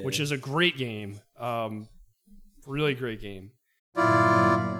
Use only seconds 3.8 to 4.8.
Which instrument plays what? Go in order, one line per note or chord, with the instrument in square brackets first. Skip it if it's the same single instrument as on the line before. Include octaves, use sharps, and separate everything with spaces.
[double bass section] G1 A#2 F#3 [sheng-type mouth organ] E4 F4 D5